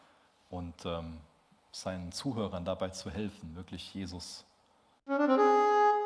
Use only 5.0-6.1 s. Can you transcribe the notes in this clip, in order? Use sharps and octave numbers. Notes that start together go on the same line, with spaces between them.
C#4
D4
C4
G#4